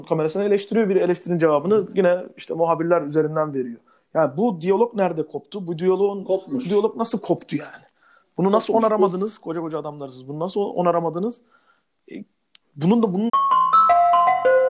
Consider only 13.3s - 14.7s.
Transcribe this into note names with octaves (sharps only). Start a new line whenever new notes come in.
C#6
C6
E6
F5
C6
F#5
C5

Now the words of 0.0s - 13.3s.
kamerasına eleştiriyor, biri eleştirinin cevabını yine işte muhabirler üzerinden veriyor. Yani bu diyalog nerede koptu? Bu diyaloğun Kopmuş. bu diyalog nasıl koptu yani? Bunu nasıl Kopmuş. onaramadınız? Koca koca adamlarsınız. Bunu nasıl onaramadınız? E, Bunun da bunun